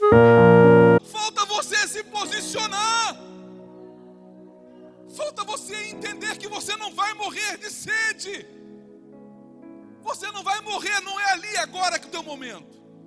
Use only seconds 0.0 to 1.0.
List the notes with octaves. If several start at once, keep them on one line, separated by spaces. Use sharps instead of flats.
G#4
A#2 A#4
F3
C#4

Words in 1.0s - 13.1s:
Falta você se posicionar. Falta você entender que você não vai morrer de sede. Você não vai morrer, não é ali agora que é o teu momento.